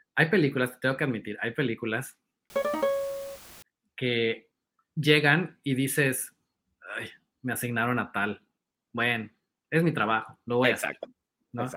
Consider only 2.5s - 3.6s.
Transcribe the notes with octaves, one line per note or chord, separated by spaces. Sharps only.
C#5
D5
D#4
C#5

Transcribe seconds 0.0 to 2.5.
hay películas, tengo que admitir, hay películas